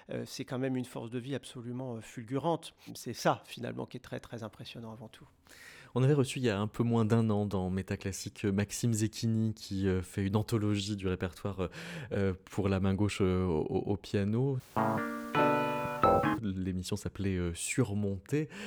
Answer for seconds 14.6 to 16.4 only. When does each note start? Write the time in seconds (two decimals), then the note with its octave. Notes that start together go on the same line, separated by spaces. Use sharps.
14.77 A2 C#3 A#3
14.97 A#3 D4
15.35 B2 D3 B4 D5 A5 E6
16.03 G#1 F2 A2 B4 C#5 G5 E6
16.23 D3 A3 B3 C4 D#4 G#5 C6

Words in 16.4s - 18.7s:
L'émission s'appelait euh, Surmonter.